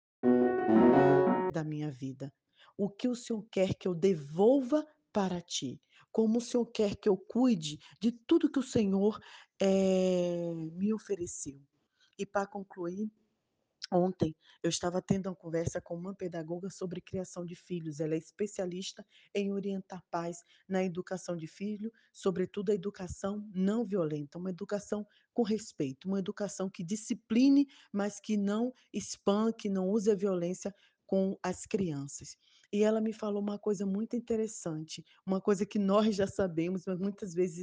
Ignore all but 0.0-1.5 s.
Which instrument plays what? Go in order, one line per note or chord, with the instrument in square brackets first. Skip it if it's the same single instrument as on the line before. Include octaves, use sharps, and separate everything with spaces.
[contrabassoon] B2 [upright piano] F#4
[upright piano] F#4
F#4
[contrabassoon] A2
[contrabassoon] B2 [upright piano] F#3
[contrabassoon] C#3 [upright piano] F#4
[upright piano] C#4
F#3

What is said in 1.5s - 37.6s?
da minha vida? O que o Senhor quer que eu devolva para ti? Como o Senhor quer que eu cuide de tudo que o Senhor eh, me ofereceu? E para concluir, Ontem eu estava tendo uma conversa com uma pedagoga sobre criação de filhos. Ela é especialista em orientar pais na educação de filho, sobretudo a educação não violenta, uma educação com respeito, uma educação que discipline, mas que não espanque, não use a violência com as crianças. E ela me falou uma coisa muito interessante, uma coisa que nós já sabemos, mas muitas vezes